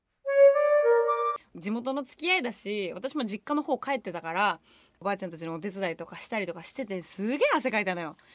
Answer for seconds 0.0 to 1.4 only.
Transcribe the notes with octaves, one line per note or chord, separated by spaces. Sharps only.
C#5
D5
A#4
D6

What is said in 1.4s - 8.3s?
地元の付き合いだし、私も実家の方帰ってたから、おばあちゃんたちのお手伝いとかしたりとかしてて、すげえ汗かいたのよ。